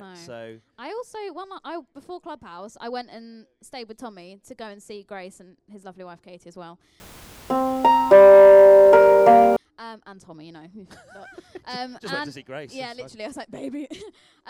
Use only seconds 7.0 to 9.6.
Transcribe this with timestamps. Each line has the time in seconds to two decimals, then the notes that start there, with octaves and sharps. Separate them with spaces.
7.50 C4
7.84 A#5
8.11 G3
8.93 A#4
9.26 A#3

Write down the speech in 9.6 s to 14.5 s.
um, and Tommy, you know. Um, Just went to see Grace, Yeah, literally, I was like, baby.